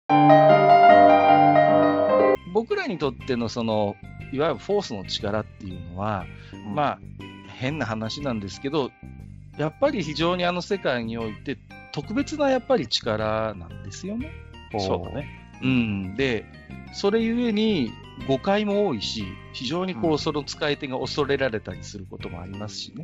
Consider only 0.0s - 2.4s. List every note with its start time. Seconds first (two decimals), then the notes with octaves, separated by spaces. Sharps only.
0.09 D3 G5
0.29 D#5
0.49 G3 F5
0.69 F5
0.83 F5
0.89 G2 D#5
1.09 G5
1.20 G5
1.28 D3 F5
1.55 D#5
1.68 G2
1.83 D#5
2.08 G2 C5
2.19 G4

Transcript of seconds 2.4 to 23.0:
僕らにとってのその、いわゆるフォースの力っていうのは、うん、まあ、変な話なんですけど、やっぱり非常にあの世界において特別なやっぱり力なんですよね。そうだね。うん。で、それゆえに誤解も多いし、非常にこう、うん、その使い手が恐れられたりすることもありますしね。